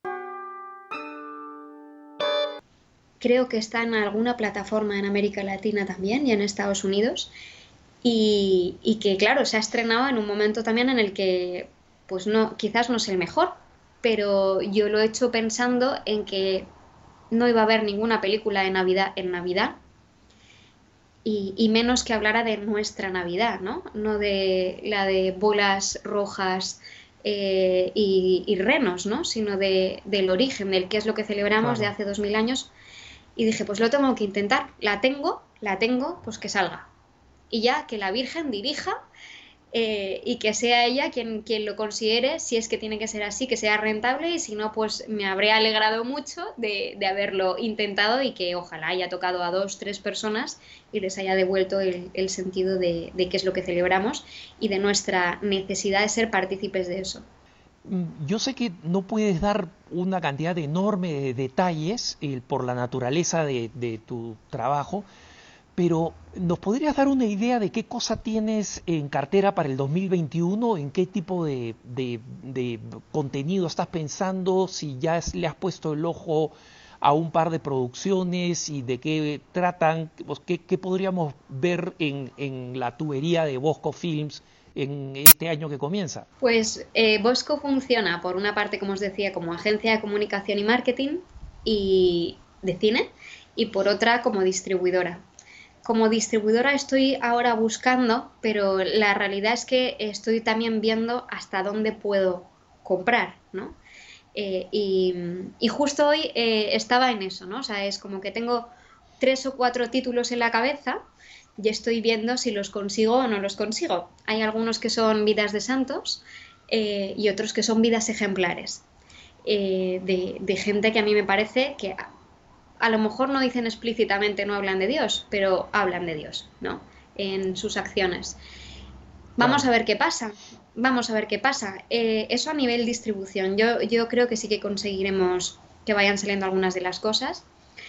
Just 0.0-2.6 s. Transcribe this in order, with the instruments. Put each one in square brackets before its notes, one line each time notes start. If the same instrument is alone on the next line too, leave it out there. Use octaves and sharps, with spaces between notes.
[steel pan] F#4 [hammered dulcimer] G4
[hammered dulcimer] D4 A4 [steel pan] D#6 E6
[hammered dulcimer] G#4 B4 [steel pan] A#4 C#5 [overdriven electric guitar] D5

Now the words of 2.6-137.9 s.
Creo que está en alguna plataforma en América Latina también y en Estados Unidos. Y, que, claro, se ha estrenado en un momento también en el que, pues no, quizás no es el mejor, pero yo lo he hecho pensando en que no iba a haber ninguna película de Navidad en Navidad y, menos que hablara de nuestra Navidad, ¿no? No de la de bolas rojas eh, y, renos, ¿no? Sino de, del origen, del qué es lo que celebramos de hace dos mil años. Y dije, pues lo tengo que intentar, la tengo, la tengo, pues que salga y ya que la Virgen dirija eh, y que sea ella quien, quien lo considere, si es que tiene que ser así, que sea rentable y si no, pues me habré alegrado mucho de, haberlo intentado y que ojalá haya tocado a dos, tres personas y les haya devuelto el, sentido de, qué es lo que celebramos y de nuestra necesidad de ser partícipes de eso. Mm, yo sé que no puedes dar una cantidad enorme de detalles eh, por la naturaleza de, de tu trabajo, pero ¿nos podrías dar una idea de qué cosa tienes en cartera para el 2021? ¿En qué tipo de, contenido estás pensando? Si ya le has puesto el ojo a un par de producciones y de qué tratan, pues, qué, podríamos ver en, la tubería de Bosco Films en este año que comienza? Pues eh, Bosco funciona, por una parte, como os decía, como agencia de comunicación y marketing y de cine, y por otra como distribuidora como distribuidora estoy ahora buscando, pero la realidad es que estoy también viendo hasta dónde puedo comprar, ¿no? Eh, y, justo hoy eh, estaba en eso, ¿no? O sea, es como que tengo tres o cuatro títulos en la cabeza y estoy viendo si los consigo o no los consigo. Hay algunos que son vidas de santos eh, y otros que son vidas ejemplares. de, de, gente que a mí me parece que a lo mejor no dicen explícitamente no hablan de Dios, pero hablan de Dios, ¿no? En sus acciones. Vamos a ver qué pasa. Vamos a ver qué pasa. Eh, eso a nivel distribución. Yo, yo creo que sí que conseguiremos que vayan saliendo algunas de las cosas.